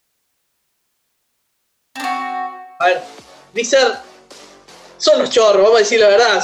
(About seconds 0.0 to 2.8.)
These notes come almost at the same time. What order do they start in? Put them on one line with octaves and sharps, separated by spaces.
C4 D4 F#4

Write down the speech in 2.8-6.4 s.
A ver, Blizzard son los chorros, vamos a decir la verdad.